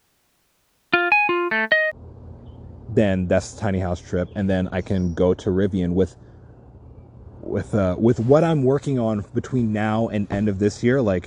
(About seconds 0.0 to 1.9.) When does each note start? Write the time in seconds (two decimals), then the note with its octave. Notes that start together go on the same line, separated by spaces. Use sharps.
0.93 F4
1.12 G#5
1.29 F4
1.51 A3
1.72 D#5